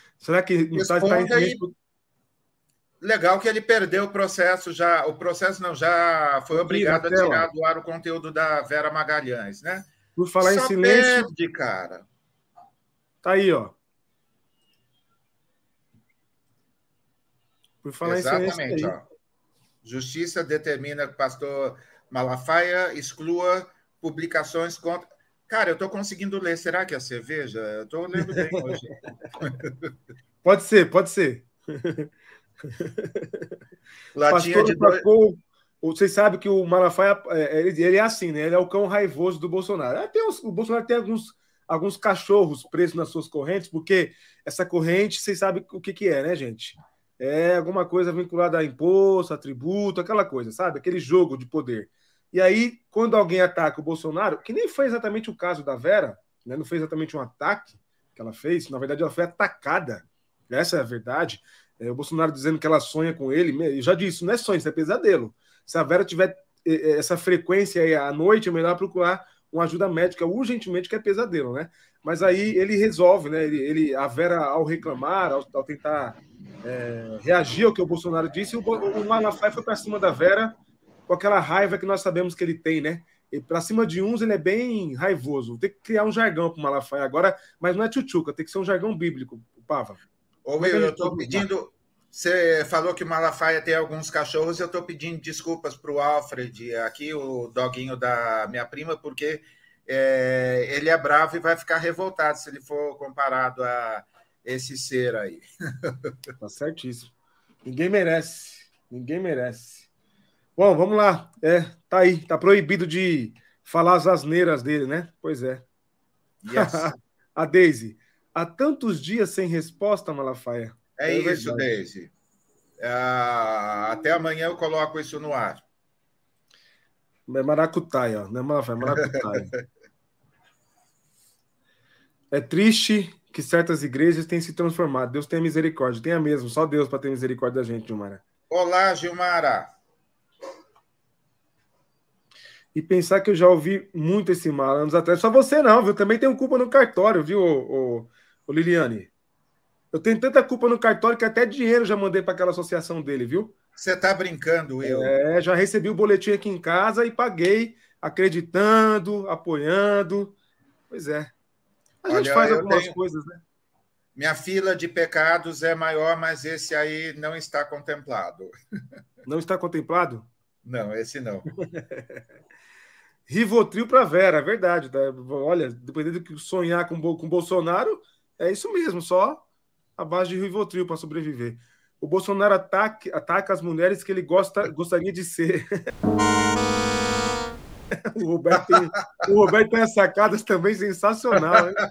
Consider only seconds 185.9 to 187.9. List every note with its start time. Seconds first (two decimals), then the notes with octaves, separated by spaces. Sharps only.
186.03 G#2 A3
186.19 A#4 F#5 C6
186.55 A#3 B3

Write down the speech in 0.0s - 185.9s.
Será que no Responda está aí... Legal que ele perdeu o processo já. O processo não já foi obrigado a tirar do ar o conteúdo da Vera Magalhães, né? Por falar Só em silêncio. Perde, cara. Tá aí, ó. Por falar Exatamente. Ó. Justiça determina que o pastor Malafaia exclua publicações contra. Cara, eu estou conseguindo ler. Será que é cerveja? Eu estou lendo bem hoje. pode ser, pode ser. Latinha pastor de dois... Vocês sabem que o Malafaia é, ele, é assim, né? Ele é o cão raivoso do Bolsonaro. Tem os, o Bolsonaro tem alguns, alguns cachorros presos nas suas correntes, porque essa corrente, vocês sabem o que, que é, né, gente? É alguma coisa vinculada a imposto, a tributo, aquela coisa, sabe? Aquele jogo de poder. E aí, quando alguém ataca o Bolsonaro, que nem foi exatamente o caso da Vera, né? não foi exatamente um ataque que ela fez, na verdade ela foi atacada. Essa é a verdade. É, o Bolsonaro dizendo que ela sonha com ele, eu já disse, não é sonho, isso é pesadelo. Se a Vera tiver é, é, essa frequência aí à noite, é melhor procurar uma ajuda médica urgentemente, que é pesadelo, né? Mas aí ele resolve, né? Ele, ele a Vera, ao reclamar, ao, ao tentar é, reagir ao que o Bolsonaro disse, o, o Malafaia foi para cima da Vera com aquela raiva que nós sabemos que ele tem, né? Para cima de uns, ele é bem raivoso. Tem que criar um jargão para o Malafaia agora, mas não é tchutchuca, tem que ser um jargão bíblico, Pava. Ô, Will, eu estou pedindo. Você falou que o Malafaia tem alguns cachorros, eu estou pedindo desculpas para o Alfred, aqui, o doguinho da minha prima, porque é, ele é bravo e vai ficar revoltado se ele for comparado a esse ser aí. Tá certíssimo. Ninguém merece. Ninguém merece. Bom, vamos lá. É, tá aí. Tá proibido de falar as asneiras dele, né? Pois é. Yes. a Daisy. Há tantos dias sem resposta, Malafaia. É, é isso, Daisy. Uh, até amanhã eu coloco isso no ar. É maracutaia, não é Malafaia, é maracutaia. é triste que certas igrejas têm se transformado. Deus tem misericórdia. Tenha mesmo, só Deus para ter misericórdia da gente, Gilmara. Olá, Gilmara. E pensar que eu já ouvi muito esse mal anos atrás. Só você não, viu? Também tenho culpa no cartório, viu, ô, ô, ô Liliane? Eu tenho tanta culpa no cartório que até dinheiro já mandei para aquela associação dele, viu? Você tá brincando, eu? É, já recebi o boletim aqui em casa e paguei, acreditando, apoiando. Pois é. A gente Olha, faz algumas tenho... coisas, né? Minha fila de pecados é maior, mas esse aí não está contemplado. Não está contemplado? Não, esse não. Rivotril para Vera, é verdade. Tá? Olha, dependendo do que sonhar com, com Bolsonaro, é isso mesmo, só a base de Rivotril para sobreviver. o Bolsonaro ataca, ataca as mulheres que ele gosta, gostaria de ser.